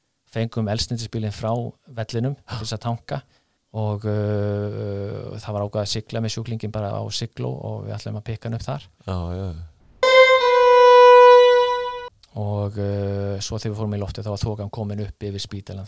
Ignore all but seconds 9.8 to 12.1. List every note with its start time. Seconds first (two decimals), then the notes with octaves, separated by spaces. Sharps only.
10.03 C5
10.41 B4